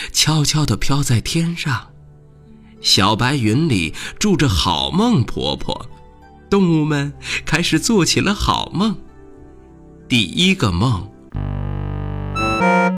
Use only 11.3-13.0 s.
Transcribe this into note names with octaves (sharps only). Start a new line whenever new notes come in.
G1
A2 E6
F3 F#3 A#4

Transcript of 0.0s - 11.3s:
悄悄地飘在天上，小白云里住着好梦婆婆，动物们开始做起了好梦。第一个梦